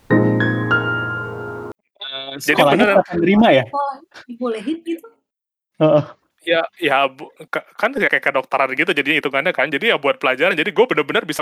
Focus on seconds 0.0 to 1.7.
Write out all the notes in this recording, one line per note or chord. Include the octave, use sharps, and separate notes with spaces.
A#2 F3 G#3 C4 D#4 A#6
G#6
F6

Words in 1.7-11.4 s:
Eh, jadi pada terima ya? Sekolah dibolehin gitu. Heeh. Ya ya kan kayak kedokteran gitu jadi hitungannya kan jadi ya buat pelajaran jadi gue bener-bener bisa